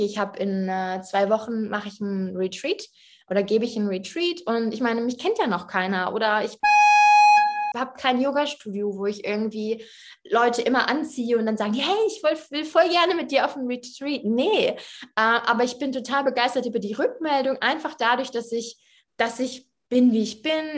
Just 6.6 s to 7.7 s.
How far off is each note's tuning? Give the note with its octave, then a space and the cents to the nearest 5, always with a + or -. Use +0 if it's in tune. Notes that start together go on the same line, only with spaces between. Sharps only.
G#5 +5